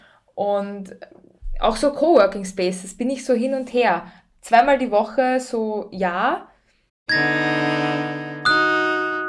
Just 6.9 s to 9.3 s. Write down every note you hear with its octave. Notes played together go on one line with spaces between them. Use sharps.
D3 B3 D#4 G#6 A#6
D#4 F#4 D#6 F#6